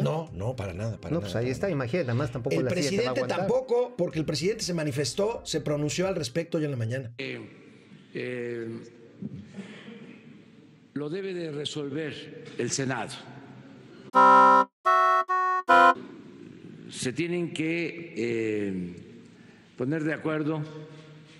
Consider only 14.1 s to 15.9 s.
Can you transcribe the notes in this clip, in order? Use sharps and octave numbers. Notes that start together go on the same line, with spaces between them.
G3 C4
F#4 E5
F#4
C4 F4 B4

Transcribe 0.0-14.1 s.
No, no, para nada. Para No, nada, pues ahí para está, nada. imagínate, nada más tampoco El la silla te va a presidente tampoco, porque el presidente se manifestó, se pronunció al respecto hoy en la mañana. Eh, lo debe de resolver el Senado.